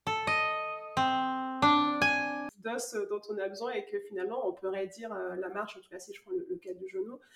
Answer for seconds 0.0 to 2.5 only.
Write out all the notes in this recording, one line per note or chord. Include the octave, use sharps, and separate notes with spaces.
A4
D#5
C4
D4
G#5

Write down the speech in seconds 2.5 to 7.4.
d'os dont on a besoin et que finalement on peut réduire euh, la marche, en tout cas si je prends le, cas du genou,